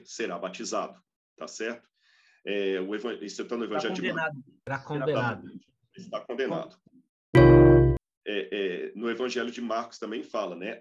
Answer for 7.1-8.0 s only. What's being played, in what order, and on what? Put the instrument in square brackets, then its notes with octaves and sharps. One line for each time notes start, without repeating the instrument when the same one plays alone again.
[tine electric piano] B1 C3 [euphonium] D#3 [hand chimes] F4 C#5